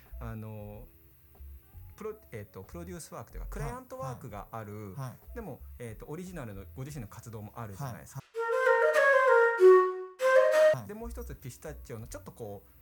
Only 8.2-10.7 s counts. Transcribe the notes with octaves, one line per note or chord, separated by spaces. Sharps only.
A#4
C5
A#4
D#5
D#5
C#5
C5
A#4
F#4
C5
D#5
D#5